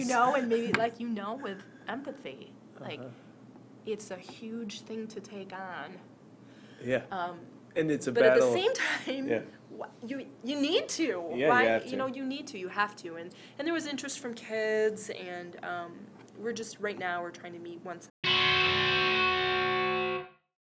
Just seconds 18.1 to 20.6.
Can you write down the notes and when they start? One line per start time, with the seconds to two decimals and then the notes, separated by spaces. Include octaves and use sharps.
18.25 F#4 C5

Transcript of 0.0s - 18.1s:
you know, and maybe like you know with empathy, like Uh-huh. it's a huge thing to take on. Yeah. Um, and it's a but at the same time, Yeah. wh- you you need to. Yeah, you Why, have to. know, you need to. You have to. And and there was interest from kids, and um, we're just right now we're trying to meet once